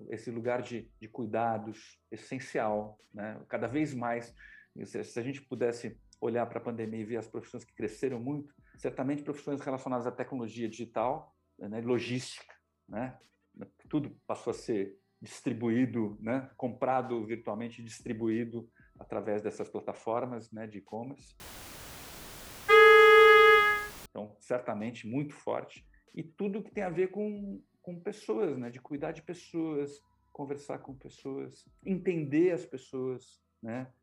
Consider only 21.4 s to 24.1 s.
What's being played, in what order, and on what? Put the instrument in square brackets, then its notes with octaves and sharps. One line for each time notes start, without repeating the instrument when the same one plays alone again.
[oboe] G#4 [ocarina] A4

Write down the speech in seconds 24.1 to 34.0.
Então, certamente muito forte. E tudo que tem a ver com, com pessoas, né, de cuidar de pessoas, conversar com pessoas, entender as pessoas, né,